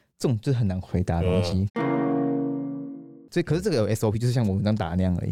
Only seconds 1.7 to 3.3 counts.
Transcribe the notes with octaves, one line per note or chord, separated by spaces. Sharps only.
C#3 E3 A#3